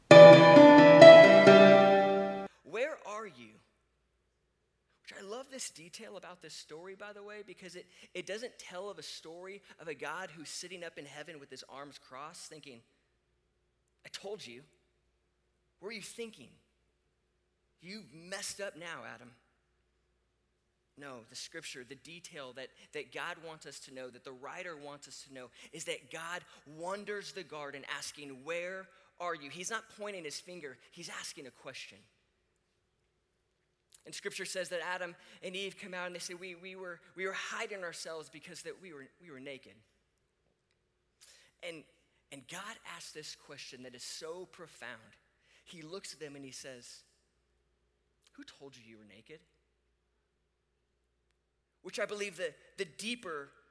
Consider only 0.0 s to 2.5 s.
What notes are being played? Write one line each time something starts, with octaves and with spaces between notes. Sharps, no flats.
E3 D5
E3
D4
E3
E3 E5
G3
G3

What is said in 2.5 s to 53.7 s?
where are you? Which I love this detail about this story, by the way, because it, it doesn't tell of a story of a God who's sitting up in heaven with his arms crossed, thinking, I told you. What are you thinking? You've messed up now, Adam. No, the scripture, the detail that, that God wants us to know, that the writer wants us to know, is that God wanders the garden asking, Where are you? He's not pointing his finger, he's asking a question. And scripture says that Adam and Eve come out and they say, We, we, were, we were hiding ourselves because that we, were, we were naked. And, and God asks this question that is so profound. He looks at them and he says, Who told you you were naked? Which I believe the, the deeper,